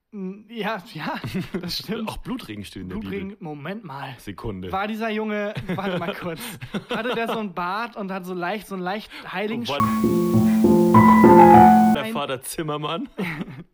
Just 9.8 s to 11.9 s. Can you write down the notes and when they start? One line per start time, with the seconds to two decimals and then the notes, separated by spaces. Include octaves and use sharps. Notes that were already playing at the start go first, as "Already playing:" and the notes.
Already playing: A2 C#6
10.03 F3
10.33 A2
10.64 F3
10.94 A2 B5
11.08 B5
11.24 F3 A5
11.39 G#5
11.53 A2 F#5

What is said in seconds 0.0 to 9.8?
Ja, ja, das stimmt. Auch Blutregen steht in der Blutregen, Bibel. Moment mal. Sekunde. War dieser Junge, warte mal kurz, hatte der so ein Bart und hat so leicht, so einen leicht Heiligenschein?